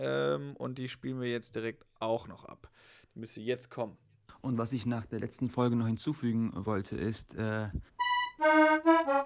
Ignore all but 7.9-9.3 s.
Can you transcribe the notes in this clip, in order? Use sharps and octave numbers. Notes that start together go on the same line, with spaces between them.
B5
D#4
E4
C#4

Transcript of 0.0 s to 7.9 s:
Ähm, und die spielen wir jetzt direkt auch noch ab. Die müsste jetzt kommen. Und was ich nach der letzten Folge noch hinzufügen wollte, ist, äh,